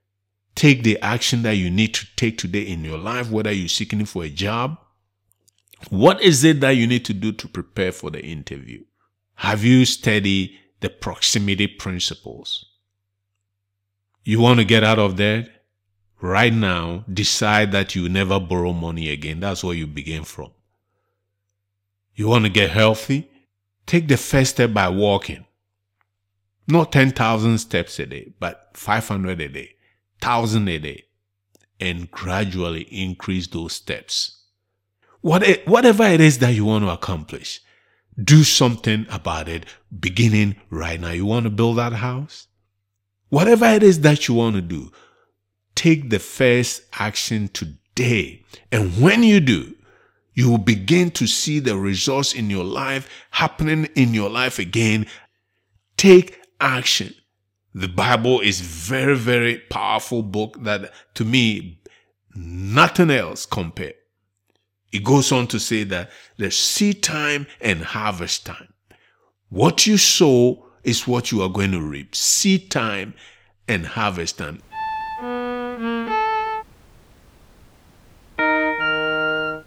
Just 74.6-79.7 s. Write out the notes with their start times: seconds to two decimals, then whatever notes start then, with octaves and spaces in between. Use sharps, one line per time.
74.73 A5
75.20 B3
75.79 A#3
76.09 A4
78.39 D#4 A#4
78.80 D#3 F6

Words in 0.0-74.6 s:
take the action that you need to take today in your life, whether you're seeking for a job. What is it that you need to do to prepare for the interview? Have you studied the proximity principles? You want to get out of there? Right now, decide that you never borrow money again. That's where you begin from. You want to get healthy? Take the first step by walking. Not 10,000 steps a day, but 500 a day thousand a day and gradually increase those steps. What, whatever it is that you want to accomplish, do something about it beginning right now. You want to build that house? Whatever it is that you want to do, take the first action today. And when you do, you will begin to see the results in your life happening in your life again. Take action. The Bible is very, very powerful book that to me, nothing else compare. It goes on to say that there's seed time and harvest time. What you sow is what you are going to reap. Seed time and harvest time.